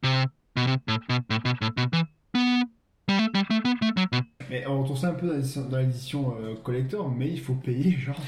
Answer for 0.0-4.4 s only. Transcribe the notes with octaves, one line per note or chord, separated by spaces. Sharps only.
C3
B2
C3
A2
B2
A2
B2
A2
B2
E3
B3
G3
A3
G3
A3
B3
A3
F#3
B2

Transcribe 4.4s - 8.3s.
Mais on retrouve ça un peu dans l'édition- euh, collector, mais il faut payer genre